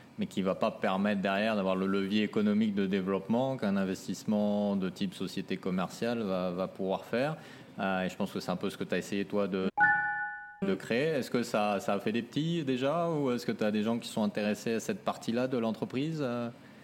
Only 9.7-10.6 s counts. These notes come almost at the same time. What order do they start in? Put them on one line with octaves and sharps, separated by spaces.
G#5 F#6 A6